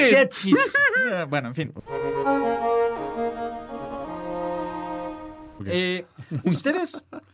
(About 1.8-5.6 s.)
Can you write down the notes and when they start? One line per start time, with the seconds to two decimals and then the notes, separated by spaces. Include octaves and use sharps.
1.88 C#3 A#4
2.01 C#3
2.14 C#3
2.25 C#4 A#4
2.43 A#3
2.61 A#3 A#4
2.97 C#3 D#4
3.16 A#3
3.34 A#3
3.69 A#3 C#4
3.78 C#3
3.88 A#2
3.97 C#3
4.05 F3 D#4